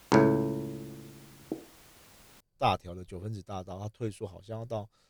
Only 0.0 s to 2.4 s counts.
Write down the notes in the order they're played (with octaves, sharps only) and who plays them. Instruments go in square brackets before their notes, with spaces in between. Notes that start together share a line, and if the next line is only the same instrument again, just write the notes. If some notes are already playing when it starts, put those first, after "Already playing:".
[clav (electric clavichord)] C#2 A2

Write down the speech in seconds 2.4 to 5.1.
大条的九分子大道，它退缩好像要到